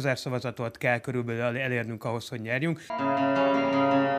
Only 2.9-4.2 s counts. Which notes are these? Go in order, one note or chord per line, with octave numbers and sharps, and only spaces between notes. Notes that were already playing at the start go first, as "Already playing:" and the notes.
Already playing: A#3 E4
C#3
C#3
G3 C#4
A#3
C#3
C#3